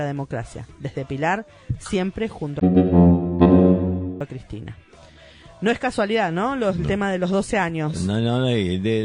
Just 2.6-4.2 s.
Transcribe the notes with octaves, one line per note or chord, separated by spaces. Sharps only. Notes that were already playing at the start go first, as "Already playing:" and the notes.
F#2
F#2
F2
F2
F#2